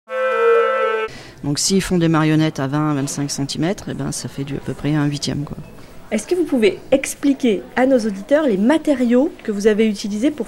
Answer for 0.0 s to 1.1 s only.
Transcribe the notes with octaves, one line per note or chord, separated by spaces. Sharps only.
A3 C5
A#4
D5
C5
A#4
A4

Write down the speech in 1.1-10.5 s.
Donc, s'ils font des marionnettes à 20-25 cm, eh ben, ça fait du, à peu près un huitième. Quoi. Est-ce que vous pouvez expliquer à nos auditeurs les matériaux que vous avez utilisés pour